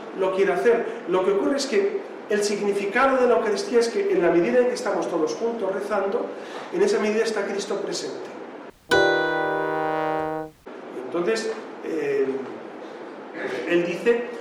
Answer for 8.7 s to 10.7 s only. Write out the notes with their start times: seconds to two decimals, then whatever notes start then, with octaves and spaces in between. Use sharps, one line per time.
8.91 D#3 F4 G4 B4 D5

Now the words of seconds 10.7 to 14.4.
Entonces, eh, él dice